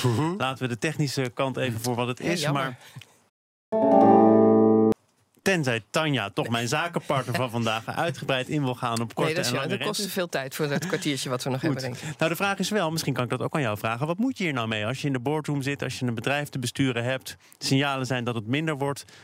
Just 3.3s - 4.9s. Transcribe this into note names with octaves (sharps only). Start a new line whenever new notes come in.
A3
C#3
G3
A2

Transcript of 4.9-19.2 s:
Tenzij Tanja, toch mijn zakenpartner van vandaag, uitgebreid in wil gaan op korte nee, dat en lange dat kost veel tijd voor dat kwartiertje wat we nog hebben, denk Nou, de vraag is wel, misschien kan ik dat ook aan jou vragen. Wat moet je hier nou mee als je in de boardroom zit, als je een bedrijf te besturen hebt, signalen zijn dat het minder wordt.